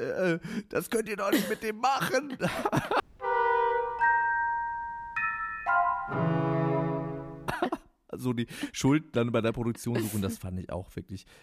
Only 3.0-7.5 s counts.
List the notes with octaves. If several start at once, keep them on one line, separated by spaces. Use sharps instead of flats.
G4 A#4 B4
A#5 G6 A#6
E6 A6 A#6 D#7
F5 G5 B5 C6 F6
C#3 E3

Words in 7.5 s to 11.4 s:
so die Schuld dann bei der Produktion suchen, das fand ich auch wirklich